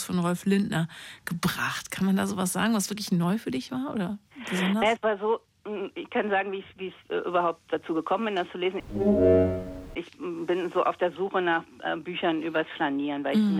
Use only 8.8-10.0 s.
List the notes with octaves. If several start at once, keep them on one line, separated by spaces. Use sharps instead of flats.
G#2
G3
G#3
F#2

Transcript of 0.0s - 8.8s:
von Rolf Lindner gebracht? Kann man da sowas sagen, was wirklich neu für dich war oder besonders? Es war so ich kann sagen, wie ich, wie ich äh, überhaupt dazu gekommen bin, das zu lesen.